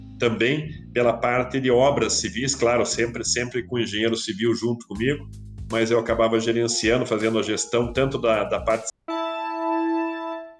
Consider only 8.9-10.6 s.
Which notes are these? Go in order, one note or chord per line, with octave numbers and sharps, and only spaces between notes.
E4 A5